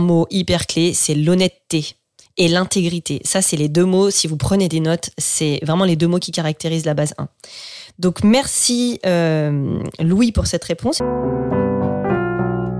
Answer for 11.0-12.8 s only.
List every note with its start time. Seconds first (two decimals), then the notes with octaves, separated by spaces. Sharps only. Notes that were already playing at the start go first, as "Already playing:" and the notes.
Already playing: D2 B3
11.23 C3
11.51 G2 B3
11.81 G1
12.04 G4
12.10 B1 F4
12.39 B1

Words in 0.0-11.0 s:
mot hyper clé, c'est l'honnêteté et l'intégrité. Ça, c'est les deux mots. Si vous prenez des notes, c'est vraiment les deux mots qui caractérisent la base 1. Donc, merci euh, Louis pour cette réponse.